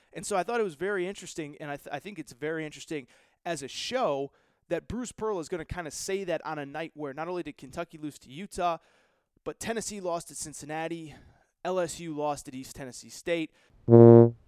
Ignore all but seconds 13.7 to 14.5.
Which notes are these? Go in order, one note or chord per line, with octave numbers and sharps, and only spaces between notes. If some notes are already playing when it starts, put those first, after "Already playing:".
A#2